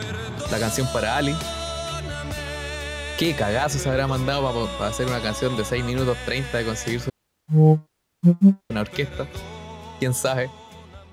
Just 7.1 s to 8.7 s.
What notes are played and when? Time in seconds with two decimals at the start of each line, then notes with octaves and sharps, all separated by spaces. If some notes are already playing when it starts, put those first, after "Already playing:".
7.50 D#3
8.24 F3
8.42 G3